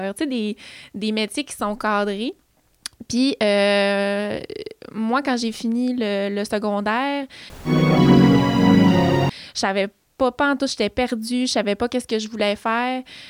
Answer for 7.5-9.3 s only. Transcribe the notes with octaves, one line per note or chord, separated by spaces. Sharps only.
F2 D#3 F#3 B3 C#6
D#2 C#3 F#3 A#3 B5
B2 A#3 C#4
G#2 D#3 F#3 C#4
F#2 C#3 F3 A#5